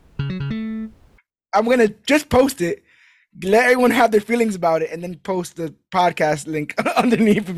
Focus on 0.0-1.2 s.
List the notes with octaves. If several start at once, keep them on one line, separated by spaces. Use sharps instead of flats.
C#3
F#3
C#3
A3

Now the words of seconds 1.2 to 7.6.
I'm gonna just post it, let everyone have their feelings about it, and then post the podcast link underneath and